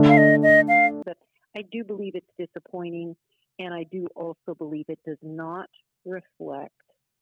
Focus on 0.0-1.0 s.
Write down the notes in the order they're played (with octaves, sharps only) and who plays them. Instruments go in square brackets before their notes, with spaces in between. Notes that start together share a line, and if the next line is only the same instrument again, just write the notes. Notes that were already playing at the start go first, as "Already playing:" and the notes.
Already playing: [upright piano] D3 A3 D4
[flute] F5
D#5
D#5
F5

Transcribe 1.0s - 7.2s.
But I do believe it's disappointing, and I do also believe it does not reflect